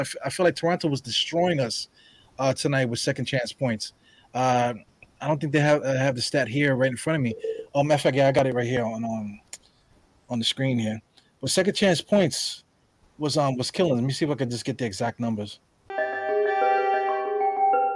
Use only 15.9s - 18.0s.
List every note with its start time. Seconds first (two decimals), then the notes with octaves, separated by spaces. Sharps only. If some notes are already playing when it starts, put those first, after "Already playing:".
Already playing: G4
15.98 D#5
16.13 D#5
16.29 G#4
16.45 G4 D#5
16.61 B4
16.78 B4
16.94 D#5
17.09 C#6
17.25 G#4
17.40 G5
17.57 G5
17.73 B4